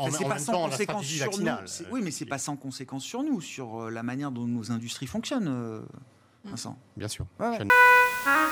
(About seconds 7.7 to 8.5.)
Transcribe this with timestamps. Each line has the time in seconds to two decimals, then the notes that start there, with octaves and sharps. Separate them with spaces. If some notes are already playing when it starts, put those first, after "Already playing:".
Already playing: B4
8.26 C#4
8.35 D#4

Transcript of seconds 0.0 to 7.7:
c'est pas sans conséquence sur nous. Oui, mais c'est pas sans conséquence sur nous, sur euh, la manière dont nos industries fonctionnent. Euh, mm. Vincent. Bien sûr, chaîne